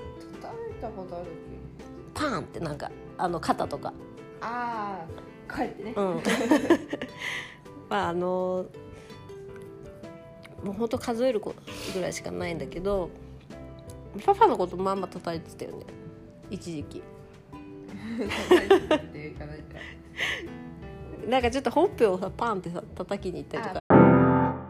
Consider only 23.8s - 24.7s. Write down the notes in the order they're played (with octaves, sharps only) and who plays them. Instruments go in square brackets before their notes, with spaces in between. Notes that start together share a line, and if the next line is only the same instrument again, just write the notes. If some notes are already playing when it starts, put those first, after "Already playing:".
[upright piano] F2 C3 E3 G3 B3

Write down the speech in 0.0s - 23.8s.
叩いたことあるっパーンってなんかあの肩とか。けああこうやってね、うん。まああのもうほんと数えるぐらいしかないんだけどパパのことまんま叩いてたよね。一時期なんかちょっとほっぺをさパンってさ叩きに行ったりとか。